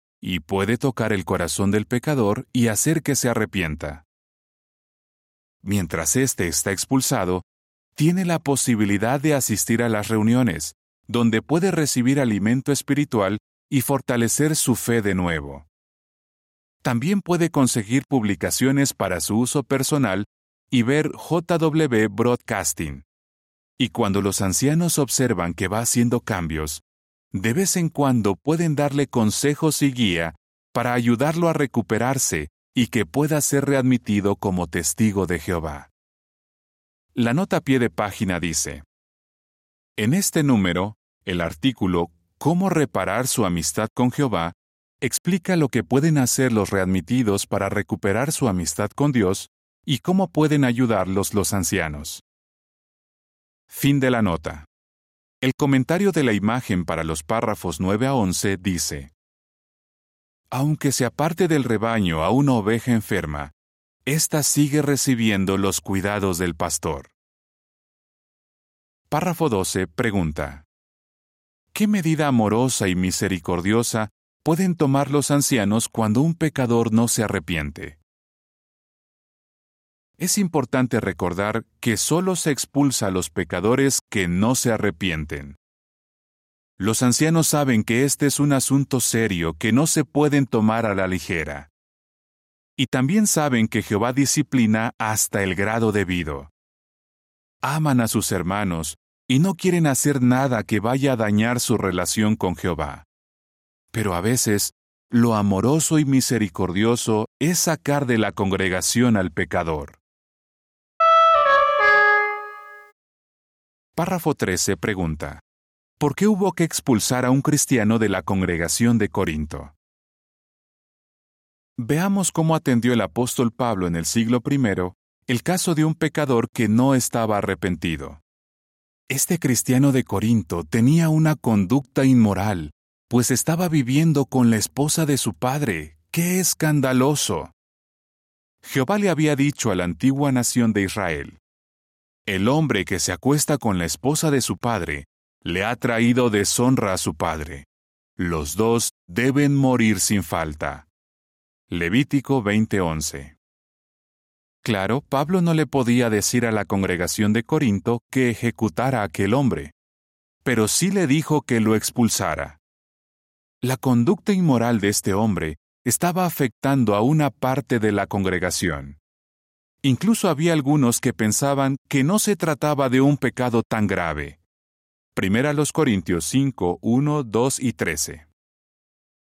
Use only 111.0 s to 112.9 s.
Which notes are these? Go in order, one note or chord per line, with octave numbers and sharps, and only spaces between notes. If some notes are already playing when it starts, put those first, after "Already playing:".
Already playing: E5
D5
C#5
D5
G#4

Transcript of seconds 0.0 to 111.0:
y puede tocar el corazón del pecador y hacer que se arrepienta. Mientras éste está expulsado, tiene la posibilidad de asistir a las reuniones, donde puede recibir alimento espiritual y fortalecer su fe de nuevo. También puede conseguir publicaciones para su uso personal y ver JW Broadcasting. Y cuando los ancianos observan que va haciendo cambios, de vez en cuando pueden darle consejos y guía para ayudarlo a recuperarse y que pueda ser readmitido como testigo de Jehová. La nota a pie de página dice, en este número, el artículo Cómo reparar su amistad con Jehová explica lo que pueden hacer los readmitidos para recuperar su amistad con Dios y cómo pueden ayudarlos los ancianos. Fin de la nota. El comentario de la imagen para los párrafos 9 a 11 dice, Aunque se aparte del rebaño a una oveja enferma, ésta sigue recibiendo los cuidados del pastor. Párrafo 12 pregunta. ¿Qué medida amorosa y misericordiosa pueden tomar los ancianos cuando un pecador no se arrepiente? Es importante recordar que solo se expulsa a los pecadores que no se arrepienten. Los ancianos saben que este es un asunto serio que no se pueden tomar a la ligera. Y también saben que Jehová disciplina hasta el grado debido aman a sus hermanos y no quieren hacer nada que vaya a dañar su relación con Jehová. Pero a veces, lo amoroso y misericordioso es sacar de la congregación al pecador.